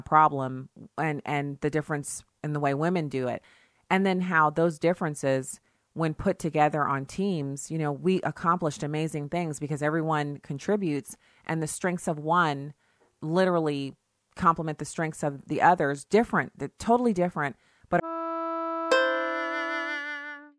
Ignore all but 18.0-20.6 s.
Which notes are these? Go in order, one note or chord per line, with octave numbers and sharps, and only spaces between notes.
E4
D4 C5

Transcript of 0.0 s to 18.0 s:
problem and and the difference in the way women do it. And then how those differences when put together on teams, you know, we accomplished amazing things because everyone contributes and the strengths of one literally complement the strengths of the others, different, they're totally different, but